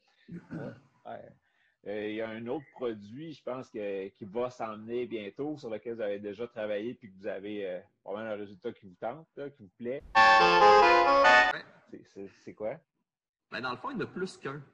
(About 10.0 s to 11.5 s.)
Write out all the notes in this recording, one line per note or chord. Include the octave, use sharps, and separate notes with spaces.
C#5 G5 A5
F3 A4
G#4 C5
F4 B4
C#4
D#5 F#5 A5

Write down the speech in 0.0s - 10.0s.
ouais. Euh, il y a un autre produit, je pense, que, qui va s'emmener bientôt, sur lequel vous avez déjà travaillé, puis que vous avez euh, probablement un résultat qui vous tente, là, qui vous plaît.